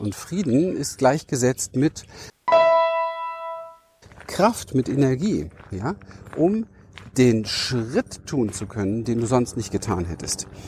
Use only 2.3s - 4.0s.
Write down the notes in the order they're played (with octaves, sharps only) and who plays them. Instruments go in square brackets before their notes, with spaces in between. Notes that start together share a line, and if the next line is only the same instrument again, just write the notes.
[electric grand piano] E5 B5